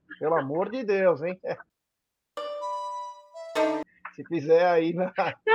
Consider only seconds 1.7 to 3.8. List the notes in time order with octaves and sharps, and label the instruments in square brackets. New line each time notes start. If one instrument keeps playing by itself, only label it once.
[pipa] D5
[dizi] B5
E5
[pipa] D3 D#4 A4 [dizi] E5